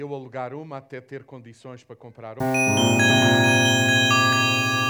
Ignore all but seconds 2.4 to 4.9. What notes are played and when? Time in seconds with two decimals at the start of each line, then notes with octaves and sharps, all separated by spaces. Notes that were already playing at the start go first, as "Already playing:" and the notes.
Already playing: C3
2.54 D#7
2.67 G#2
2.77 A#2 G7
2.99 G#6
3.10 C3
3.22 A#2 G#6
3.44 D#7
3.65 G7
3.89 G#6
4.11 D6
4.33 G#6
4.55 D#7